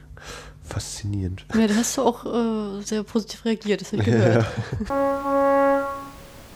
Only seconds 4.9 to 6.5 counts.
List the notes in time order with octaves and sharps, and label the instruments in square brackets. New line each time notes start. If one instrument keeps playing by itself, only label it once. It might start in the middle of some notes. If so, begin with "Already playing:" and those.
Already playing: [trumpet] C#4
C#4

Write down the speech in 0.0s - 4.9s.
Faszinierend. Ja, da hast du auch äh, sehr positiv reagiert, das habe ich gehört.